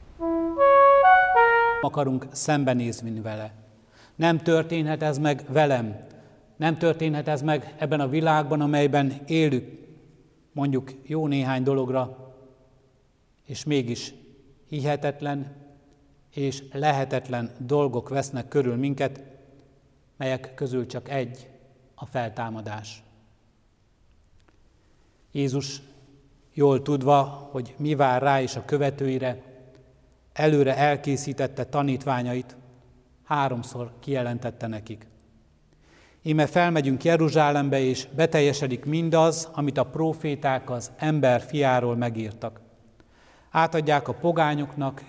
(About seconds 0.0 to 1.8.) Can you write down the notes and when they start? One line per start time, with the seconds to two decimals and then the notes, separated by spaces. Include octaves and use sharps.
0.20 E4
0.58 C#5
1.03 F#5
1.35 A#4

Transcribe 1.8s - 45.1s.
akarunk szembenézni vele. Nem történhet ez meg velem, nem történhet ez meg ebben a világban, amelyben élünk, mondjuk jó néhány dologra, és mégis hihetetlen és lehetetlen dolgok vesznek körül minket, melyek közül csak egy a feltámadás. Jézus jól tudva, hogy mi vár rá és a követőire, előre elkészítette tanítványait, háromszor kijelentette nekik. Íme felmegyünk Jeruzsálembe, és beteljesedik mindaz, amit a proféták az ember fiáról megírtak. Átadják a pogányoknak,